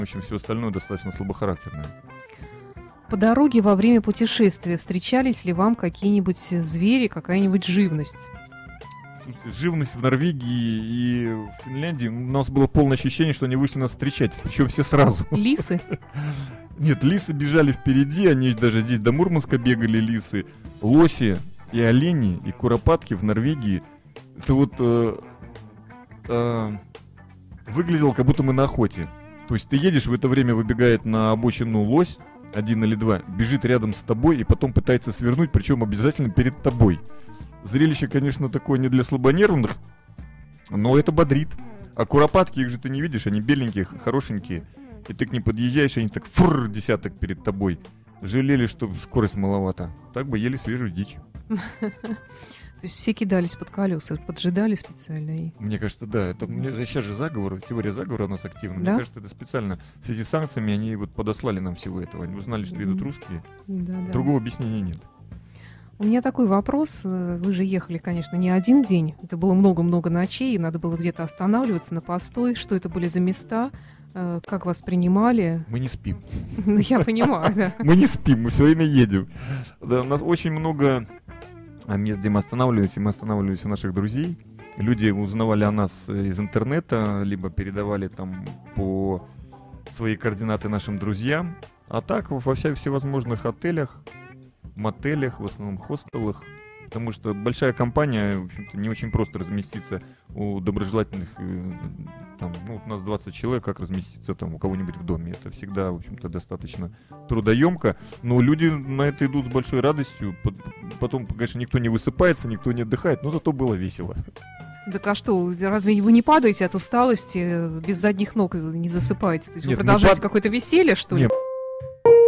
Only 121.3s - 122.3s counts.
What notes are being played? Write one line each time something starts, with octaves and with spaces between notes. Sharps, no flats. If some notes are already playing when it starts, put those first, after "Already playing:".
Already playing: C5
A#4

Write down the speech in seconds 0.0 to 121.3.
общем, все остальное достаточно слабохарактерное. По дороге во время путешествия встречались ли вам какие-нибудь звери, какая-нибудь живность? Слушайте, живность в Норвегии и в Финляндии, у нас было полное ощущение, что они вышли нас встречать, причем все сразу. Лисы? Нет, лисы бежали впереди, они даже здесь до Мурманска бегали лисы. Лоси и олени, и куропатки в Норвегии. Это вот э, э, выглядело, как будто мы на охоте. То есть ты едешь, в это время выбегает на обочину лось, один или два, бежит рядом с тобой и потом пытается свернуть, причем обязательно перед тобой. Зрелище, конечно, такое не для слабонервных, но это бодрит. А куропатки, их же ты не видишь, они беленькие, хорошенькие. И ты к ним подъезжаешь, они так фур десяток перед тобой. Жалели, что скорость маловато. Так бы ели свежую дичь. То есть все кидались под колеса, поджидали специально. И... Мне кажется, да. Это, мне, сейчас же заговор, теория заговора у нас активна. Да? Мне кажется, это специально. С этими санкциями они вот подослали нам всего этого. Они узнали, что идут русские. Да, да. Другого объяснения нет. У меня такой вопрос. Вы же ехали, конечно, не один день. Это было много-много ночей, и надо было где-то останавливаться на постой. Что это были за места? Э, как вас принимали? Мы не спим. Ну, я понимаю, да. Мы не спим, мы все время едем. У нас очень много а мест, где мы останавливались, и мы останавливались у наших друзей. Люди узнавали о нас из интернета, либо передавали там по свои координаты нашим друзьям. А так во всех всевозможных отелях, мотелях, в основном хостелах, потому что большая компания, в общем-то, не очень просто разместиться у доброжелательных, э, там, ну, у нас 20 человек, как разместиться там у кого-нибудь в доме. Это всегда, в общем-то, достаточно трудоемко, но люди на это идут с большой радостью. Потом, конечно, никто не высыпается, никто не отдыхает, но зато было весело. Так а что, разве вы не падаете от усталости, без задних ног не засыпаете? То есть Нет, вы продолжаете пад... какое-то веселье, что Нет,